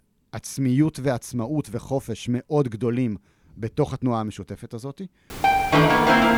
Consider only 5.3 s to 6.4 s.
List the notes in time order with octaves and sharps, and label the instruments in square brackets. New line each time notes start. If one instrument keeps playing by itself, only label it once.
[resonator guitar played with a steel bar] G5
D#3 E3 A3 D4
A#3 B3
A#3 C4 E4 C5
A#3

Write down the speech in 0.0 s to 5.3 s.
עצמיות ועצמאות וחופש מאוד גדולים בתוך התנועה המשותפת הזאת.